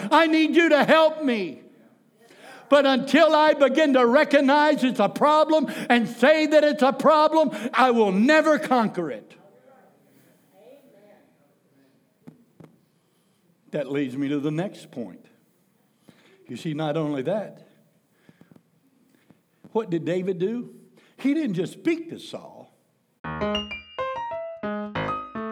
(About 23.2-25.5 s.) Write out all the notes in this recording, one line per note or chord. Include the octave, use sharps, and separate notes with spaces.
D#2
G#3
F7
D7
C5
A#5
E5
G#3
G#1
D#6
A3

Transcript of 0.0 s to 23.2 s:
I need you to help me. But until I begin to recognize it's a problem and say that it's a problem, I will never conquer it. That leads me to the next point. You see, not only that, what did David do? He didn't just speak to Saul,